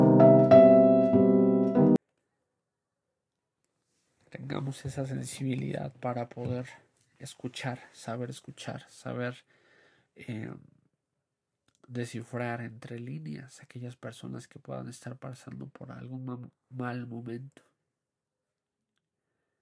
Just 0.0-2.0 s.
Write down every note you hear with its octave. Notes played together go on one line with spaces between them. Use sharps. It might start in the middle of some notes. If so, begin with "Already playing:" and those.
Already playing: C3 D#3 G3 B3
E5
B2 G3 C4 E5
B2 G3 C4
D#3 G3 B3